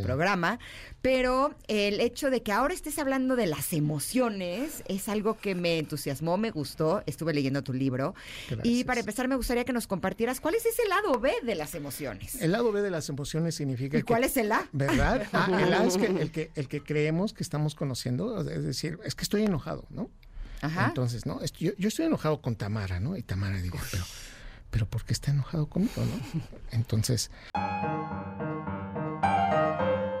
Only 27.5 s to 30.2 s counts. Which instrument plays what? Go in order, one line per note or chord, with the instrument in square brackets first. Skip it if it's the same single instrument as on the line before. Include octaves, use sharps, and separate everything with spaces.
[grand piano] G2 G#5
D#3
G2
D#3
G2
D#3
G2 G5
F5
D#3 D#5
G2 C5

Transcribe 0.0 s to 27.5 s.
programa. Pero el hecho de que ahora estés hablando de las emociones es algo que me entusiasmó, me gustó. Estuve leyendo tu libro. Y para empezar, me gustaría que nos compartieras cuál es ese lado B de las emociones. El lado B de las emociones significa ¿Y que- cuál es el A? ¿Verdad? Ah, el A es que, el, que, el que creemos que estamos conociendo, es decir, es que estoy enojado, ¿no? Ajá. Entonces, ¿no? Yo estoy enojado con Tamara, ¿no? Y Tamara digo, pero, pero ¿por qué está enojado conmigo, no? Entonces,